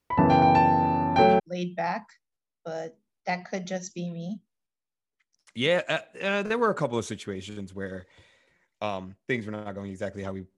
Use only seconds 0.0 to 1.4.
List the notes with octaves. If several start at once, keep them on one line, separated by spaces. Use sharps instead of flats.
B5
F#2 C#3 E3 B3 A5
G5
G5
A5
F#3 A3 G5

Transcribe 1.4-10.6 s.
laid back, but that could just be me. Yeah, uh, uh, there were a couple of situations where um, things were not going exactly how we